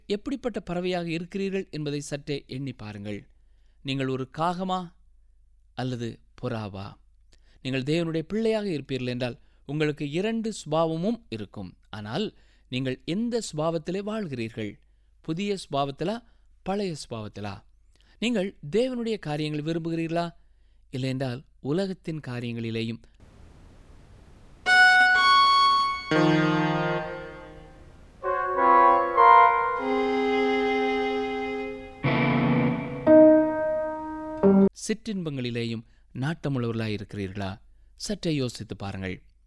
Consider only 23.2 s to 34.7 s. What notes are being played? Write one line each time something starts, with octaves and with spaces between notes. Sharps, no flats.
F#5
C#6
D#3 F3
F#4 C5 C#5
C4 F4 B4 C#5
A#4 B4 F5 C6
C4 G#4
C#3 E3 A#3 B3 E4 A4
D#4
G3